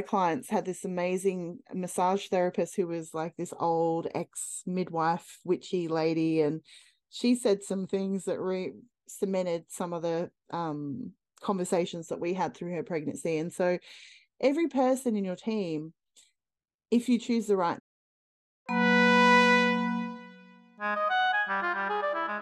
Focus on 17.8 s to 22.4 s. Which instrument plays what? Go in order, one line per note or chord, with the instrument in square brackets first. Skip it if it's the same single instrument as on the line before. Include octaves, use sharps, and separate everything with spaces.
[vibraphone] F#3 A#3 B5 [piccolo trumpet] B4
[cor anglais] G#3
D#5
F#5
G#5
G3
F4
G3
G#4
D5
E4
G#3